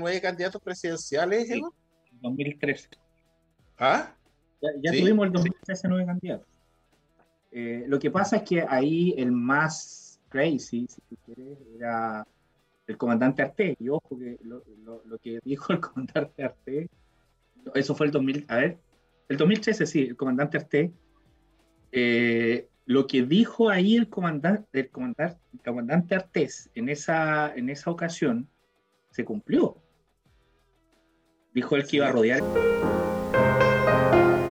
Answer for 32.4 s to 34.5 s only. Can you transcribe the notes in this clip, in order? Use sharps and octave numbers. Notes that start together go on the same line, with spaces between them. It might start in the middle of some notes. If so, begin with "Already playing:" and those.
Already playing: F2 F3 G#3
A#4
F2 F3 G#3
F2 C3 G#3 C5
C5
F2 C3 G#3 D#5
F4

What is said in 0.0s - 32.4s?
nueve candidatos presidenciales, sí, 2013. ¿Ah? Ya, tuvimos el 2013 nueve candidatos. Eh, lo que pasa es que ahí el más crazy, si tú quieres, era el comandante Arte. Y ojo que lo, que dijo el comandante Arte, eso fue el 2000, a ver, el 2013 sí, el comandante Arte, eh, lo que dijo ahí el comandante, el comandante, el comandante Artés en esa, en esa ocasión se cumplió. Dijo él que iba a rodear